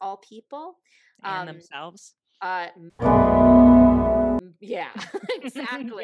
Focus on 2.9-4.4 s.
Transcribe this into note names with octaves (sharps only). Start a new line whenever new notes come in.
B1 F#2 G#3 A3 B3 D5
E5